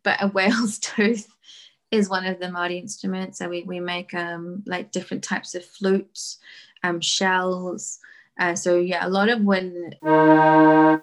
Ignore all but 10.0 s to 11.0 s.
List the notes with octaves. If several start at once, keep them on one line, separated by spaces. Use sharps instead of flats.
D#3 D#4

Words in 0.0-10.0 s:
but a whale's tooth is one of the Māori instruments so we, we make um, like different types of flutes um, shells uh, so yeah a lot of wind